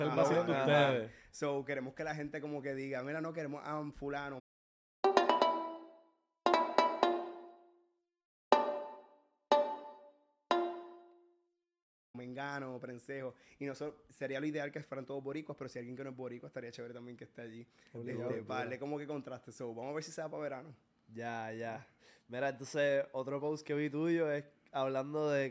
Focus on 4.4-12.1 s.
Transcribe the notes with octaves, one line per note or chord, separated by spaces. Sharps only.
G4
F4
E4
E4
F4
E4
E4
F4
D4
D4
F4